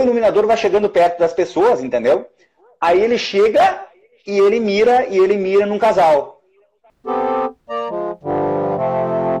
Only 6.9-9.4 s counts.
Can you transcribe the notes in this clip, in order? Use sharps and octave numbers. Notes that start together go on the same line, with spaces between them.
B3 C4 G4 A4
A#3 D5 A#5
F3 G#3
G2 D3 F3 G3
C3 F3 A3 C4